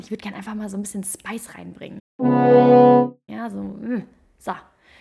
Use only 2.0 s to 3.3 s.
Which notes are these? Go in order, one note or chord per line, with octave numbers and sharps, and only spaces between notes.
C#3 F3 G#3 B3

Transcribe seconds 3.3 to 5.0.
Ja, so, mh, mm, so.